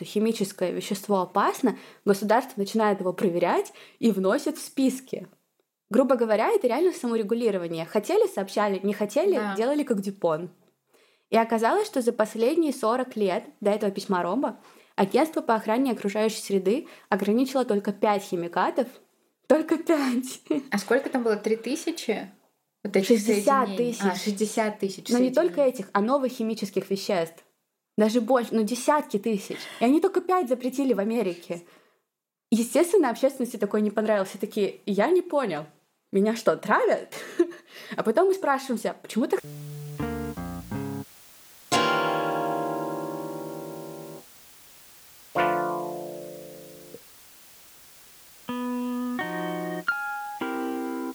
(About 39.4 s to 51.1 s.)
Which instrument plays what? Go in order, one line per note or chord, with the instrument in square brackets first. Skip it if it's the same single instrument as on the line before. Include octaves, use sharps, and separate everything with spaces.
[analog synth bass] D3
[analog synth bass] D2 [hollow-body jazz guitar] D3 A#3
[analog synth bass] A#1 [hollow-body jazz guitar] F2
[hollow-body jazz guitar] G#2 C#3
[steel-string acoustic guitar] D#3 E3 G3 A#3 C#4 F4
[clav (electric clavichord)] D3 F3 A3 F4 B4 D5
[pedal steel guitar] B3
F3 D#4 F#4
G#5 F6
C4 E4 G4 A#4